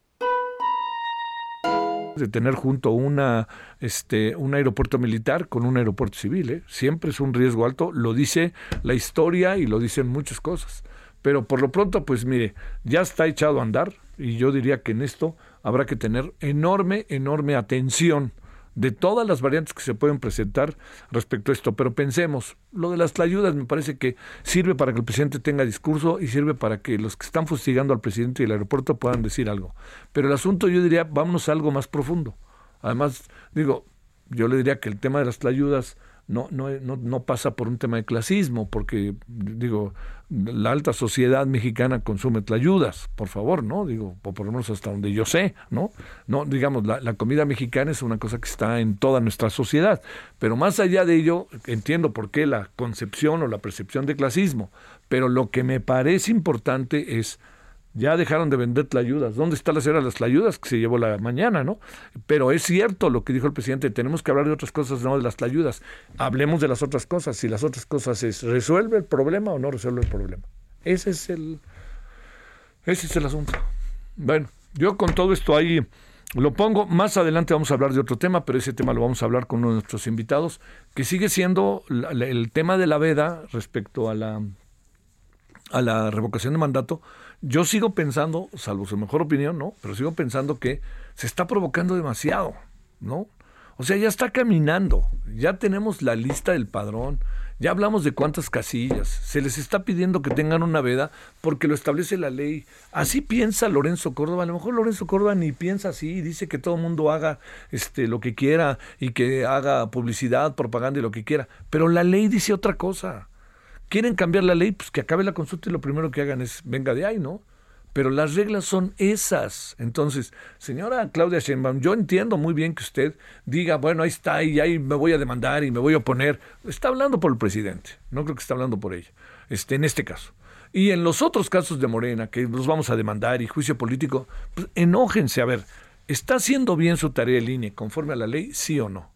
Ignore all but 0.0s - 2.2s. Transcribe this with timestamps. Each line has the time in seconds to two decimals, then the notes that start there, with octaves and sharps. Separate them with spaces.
0.21 B4 B5
0.60 A#5 B5
1.64 E3 G#3 F5 B5